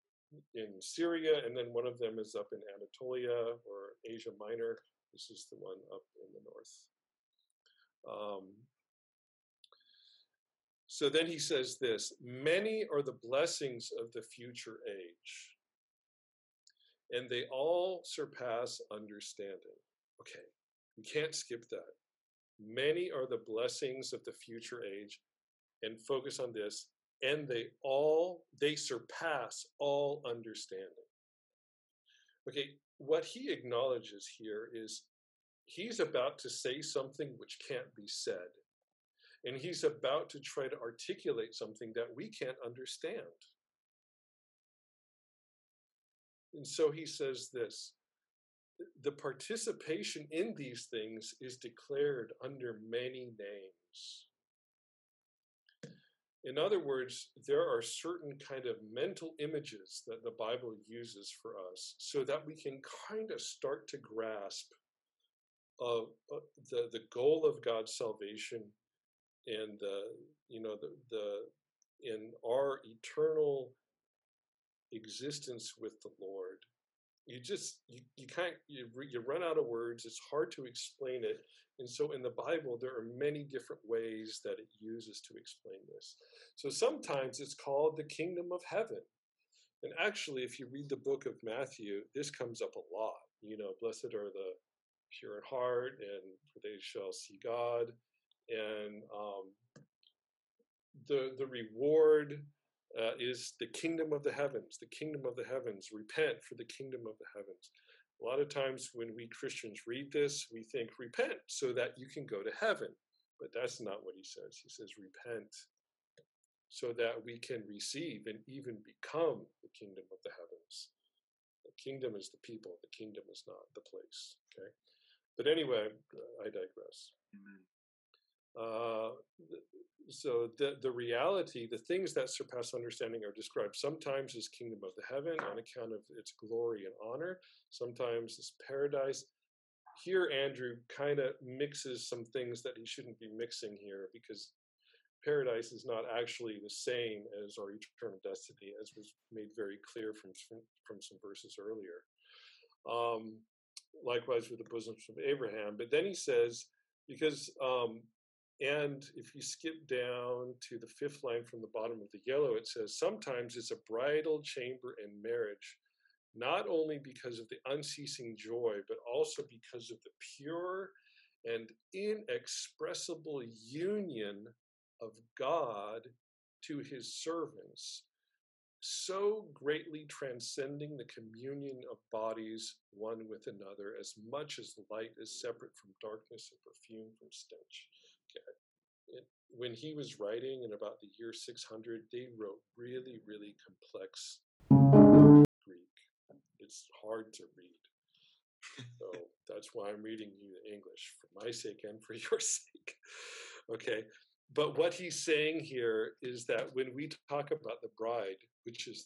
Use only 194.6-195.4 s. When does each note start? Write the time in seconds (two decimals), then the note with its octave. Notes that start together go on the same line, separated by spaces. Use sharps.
194.71 C#3
194.93 G#3 D4
195.13 D3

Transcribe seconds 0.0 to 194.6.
in Syria, and then one of them is up in Anatolia or Asia Minor. This is the one up in the north. Um, so then he says this Many are the blessings of the future age, and they all surpass understanding. Okay, we can't skip that. Many are the blessings of the future age, and focus on this, and they all, they surpass all understanding. Okay, what he acknowledges here is he's about to say something which can't be said and he's about to try to articulate something that we can't understand. And so he says this the participation in these things is declared under many names. In other words, there are certain kind of mental images that the Bible uses for us so that we can kind of start to grasp uh, uh, the, the goal of God's salvation and the you know the the in our eternal existence with the Lord. You just you, you can't you, you run out of words. It's hard to explain it, and so in the Bible there are many different ways that it uses to explain this. So sometimes it's called the kingdom of heaven, and actually, if you read the book of Matthew, this comes up a lot. You know, blessed are the pure in heart, and for they shall see God and um, the the reward uh, is the kingdom of the heavens. The kingdom of the heavens. Repent for the kingdom of the heavens. A lot of times when we Christians read this, we think repent so that you can go to heaven, but that's not what he says. He says repent so that we can receive and even become the kingdom of the heavens. The kingdom is the people. The kingdom is not the place. Okay, but anyway, I digress. Amen. Uh, so the the reality, the things that surpass understanding are described sometimes as kingdom of the heaven on account of its glory and honor, sometimes as paradise. Here, Andrew kind of mixes some things that he shouldn't be mixing here because paradise is not actually the same as our eternal destiny, as was made very clear from from, some verses earlier. Um, likewise with the bosoms of Abraham. But then he says, because, um, and if you skip down to the fifth line from the bottom of the yellow, it says, sometimes it's a bridal chamber and marriage, not only because of the unceasing joy, but also because of the pure and inexpressible union of God to his servants so greatly transcending the communion of bodies one with another, as much as light is separate from darkness and perfume from stench. Okay. When he was writing in about the year 600, they wrote really, really complex